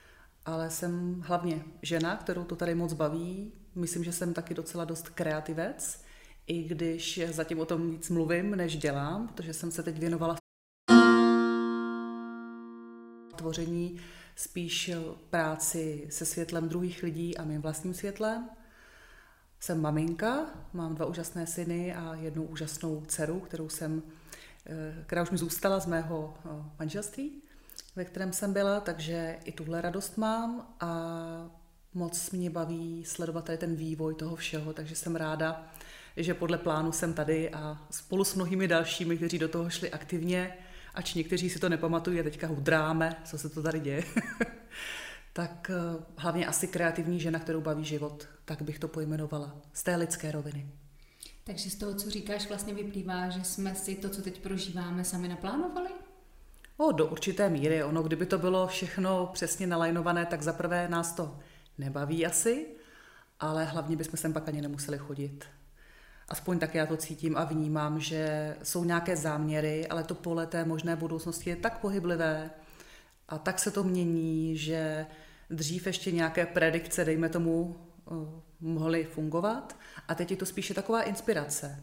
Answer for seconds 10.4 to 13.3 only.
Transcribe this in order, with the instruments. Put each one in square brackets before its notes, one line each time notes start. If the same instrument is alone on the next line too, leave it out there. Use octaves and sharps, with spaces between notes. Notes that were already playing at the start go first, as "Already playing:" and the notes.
[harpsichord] A#3 F4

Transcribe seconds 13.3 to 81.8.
tvoření spíš práci se světlem druhých lidí a mým vlastním světlem. Jsem maminka, mám dva úžasné syny a jednu úžasnou dceru, kterou jsem která už mi zůstala z mého eh, manželství, ve kterém jsem byla, takže i tuhle radost mám a moc mě baví sledovat tady ten vývoj toho všeho, takže jsem ráda, že podle plánu jsem tady a spolu s mnohými dalšími, kteří do toho šli aktivně, ač někteří si to nepamatují a teďka hudráme, co se to tady děje, tak eh, hlavně asi kreativní žena, kterou baví život, tak bych to pojmenovala z té lidské roviny. Takže z toho, co říkáš, vlastně vyplývá, že jsme si to, co teď prožíváme, sami naplánovali? O, do určité míry. Ono, kdyby to bylo všechno přesně nalajnované, tak zaprvé nás to nebaví asi, ale hlavně bychom sem pak ani nemuseli chodit. Aspoň tak já to cítím a vnímám, že jsou nějaké záměry, ale to pole té možné budoucnosti je tak pohyblivé a tak se to mění, že dřív ještě nějaké predikce, dejme tomu, mohly fungovat. A teď je to spíše taková inspirace.